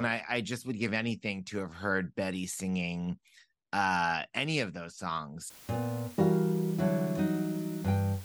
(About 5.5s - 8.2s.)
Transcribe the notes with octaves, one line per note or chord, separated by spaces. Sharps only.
A#2 B3
E3 G3 F#4 A#4 F5
D3 F#3 E4
F#3 D#4
G2 G5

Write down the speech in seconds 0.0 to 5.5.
I I just would give anything to have heard Betty singing uh any of those songs.